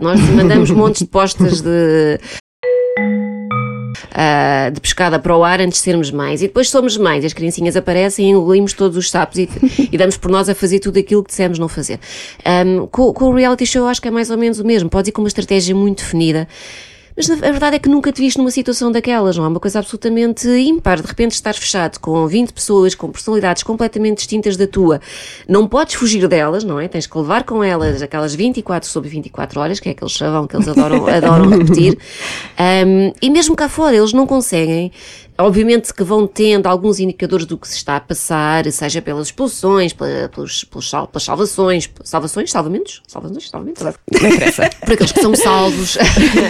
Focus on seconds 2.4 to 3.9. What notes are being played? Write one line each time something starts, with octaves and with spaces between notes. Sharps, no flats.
B4
G#3
B2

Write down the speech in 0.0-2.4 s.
Nós mandamos montes de postas de,